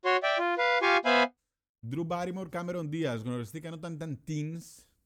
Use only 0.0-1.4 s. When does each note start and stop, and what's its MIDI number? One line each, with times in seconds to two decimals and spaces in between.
0.05 0.17 66
0.05 0.17 73
0.05 0.17 84
0.23 0.38 74
0.23 0.38 76
0.23 0.38 79
0.39 0.55 65
0.58 0.78 71
0.58 0.78 77
0.82 0.97 65
0.82 0.97 67
0.82 0.97 77
0.82 0.97 80
0.82 0.97 85
1.05 1.23 59
1.05 1.23 72
1.05 1.23 76
1.05 1.23 77
1.05 1.23 80
1.05 1.23 83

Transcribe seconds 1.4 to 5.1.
Drew Barrymore, Cameron Diaz γνωριστήκαν όταν ήταν teens